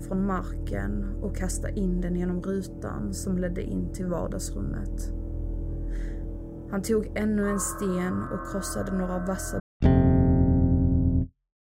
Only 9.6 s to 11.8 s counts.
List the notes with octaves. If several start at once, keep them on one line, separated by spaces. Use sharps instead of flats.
D#1 F2 C3